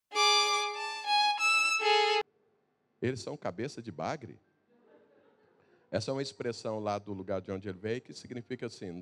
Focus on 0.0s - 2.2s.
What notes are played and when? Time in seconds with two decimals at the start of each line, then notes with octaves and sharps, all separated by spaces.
0.13 G#4 D6
0.76 A5
1.07 G#5
1.40 E6
1.81 G#4 A4